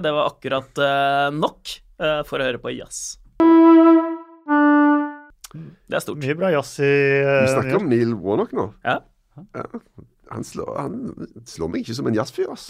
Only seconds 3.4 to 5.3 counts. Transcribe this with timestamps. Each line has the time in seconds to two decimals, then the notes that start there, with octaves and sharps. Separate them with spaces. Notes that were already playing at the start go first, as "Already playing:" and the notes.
Already playing: E4
4.49 D4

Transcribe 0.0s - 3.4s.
Det var akkurat uh, nok for å høre på jazz.